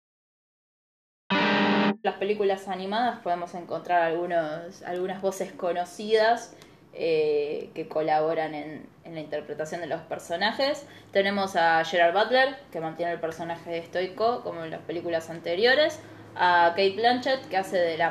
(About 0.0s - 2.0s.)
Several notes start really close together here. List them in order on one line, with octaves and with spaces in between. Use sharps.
G3 D4 A#4 G#3 G4